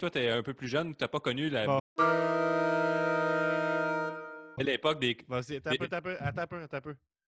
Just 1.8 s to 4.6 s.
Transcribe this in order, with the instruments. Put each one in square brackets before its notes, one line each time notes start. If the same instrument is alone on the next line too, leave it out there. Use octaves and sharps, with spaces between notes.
[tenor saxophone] E3 [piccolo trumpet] D#4 [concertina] A#4 [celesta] D6 F6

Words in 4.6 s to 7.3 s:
belle époque des. Vas-y, attends un peu, attends un peu, attends un peu, attends un peu.